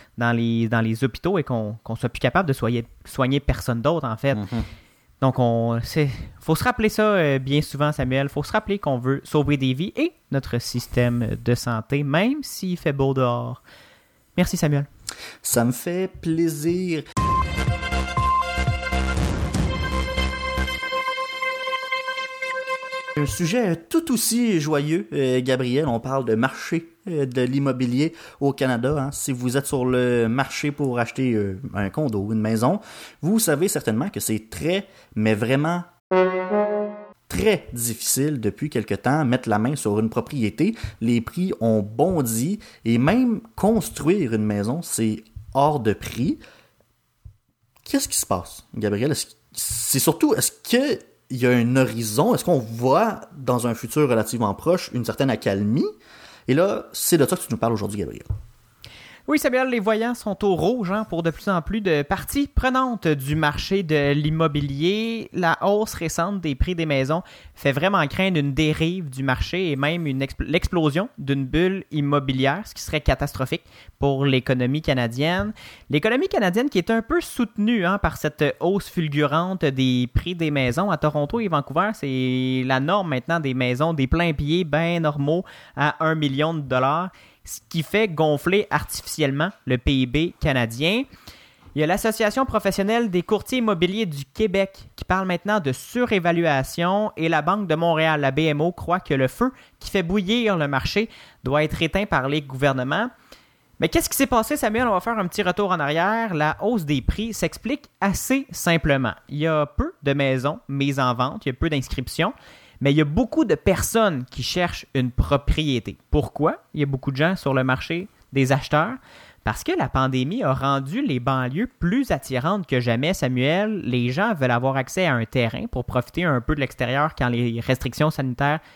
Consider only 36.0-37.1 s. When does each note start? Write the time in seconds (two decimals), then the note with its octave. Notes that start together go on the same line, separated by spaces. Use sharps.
36.11 F#3
36.51 G#3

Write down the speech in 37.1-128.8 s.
très difficile depuis quelque temps mettre la main sur une propriété. Les prix ont bondi et même construire une maison, c'est hors de prix. Qu'est-ce qui se passe, Gabriel? C'est surtout, est-ce que il y a un horizon? Est-ce qu'on voit dans un futur relativement proche une certaine accalmie? Et là, c'est de ça que tu nous parles aujourd'hui, Gabriel. Oui, Samuel, les voyants sont au rouge hein, pour de plus en plus de parties prenantes du marché de l'immobilier. La hausse récente des prix des maisons fait vraiment craindre une dérive du marché et même l'explosion d'une bulle immobilière, ce qui serait catastrophique pour l'économie canadienne. L'économie canadienne qui est un peu soutenue hein, par cette hausse fulgurante des prix des maisons. À Toronto et Vancouver, c'est la norme maintenant des maisons, des pleins pieds bien normaux à 1 million de dollars ce qui fait gonfler artificiellement le PIB canadien. Il y a l'Association professionnelle des courtiers immobiliers du Québec qui parle maintenant de surévaluation et la Banque de Montréal, la BMO, croit que le feu qui fait bouillir le marché doit être éteint par les gouvernements. Mais qu'est-ce qui s'est passé, Samuel? On va faire un petit retour en arrière. La hausse des prix s'explique assez simplement. Il y a peu de maisons mises en vente, il y a peu d'inscriptions, mais il y a beaucoup de personnes qui cherchent une propriété. Pourquoi? Il y a beaucoup de gens sur le marché des acheteurs. Parce que la pandémie a rendu les banlieues plus attirantes que jamais, Samuel. Les gens veulent avoir accès à un terrain pour profiter un peu de l'extérieur quand les restrictions sanitaires